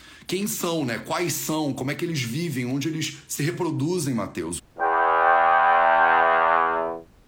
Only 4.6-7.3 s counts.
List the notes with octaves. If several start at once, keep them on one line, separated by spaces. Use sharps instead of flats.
E2 G5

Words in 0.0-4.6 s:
Quem são, né? Quais são? Como é que eles vivem? Onde eles se reproduzem, Mateus?